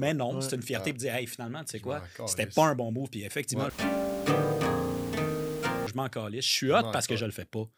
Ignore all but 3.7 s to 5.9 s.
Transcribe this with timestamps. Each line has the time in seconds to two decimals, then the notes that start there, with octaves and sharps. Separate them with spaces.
3.78 G3 A3 C#4 D4 F4
4.26 A2 D3 D#3 F3 B3 G4
4.61 F2 A#2 G#4
5.13 D#3 A3
5.63 A#2 F3 C4 A#4 F5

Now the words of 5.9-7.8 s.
je m'en calisse. Je suis Je hot parce que je le fais pas.